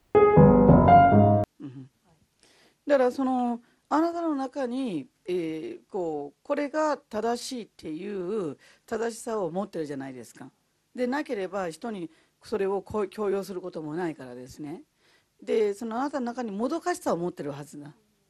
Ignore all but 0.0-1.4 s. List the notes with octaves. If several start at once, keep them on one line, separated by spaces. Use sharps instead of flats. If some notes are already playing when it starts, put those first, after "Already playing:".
G#4
G1
F#1
F5
G#2